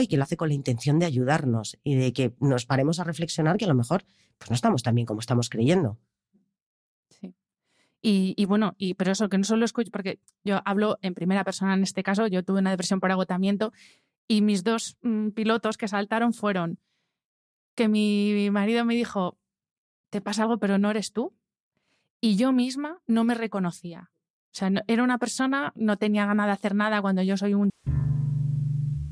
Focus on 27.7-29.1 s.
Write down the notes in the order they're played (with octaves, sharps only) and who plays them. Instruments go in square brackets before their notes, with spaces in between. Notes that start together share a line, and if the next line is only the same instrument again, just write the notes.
[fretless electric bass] D2 B2 D3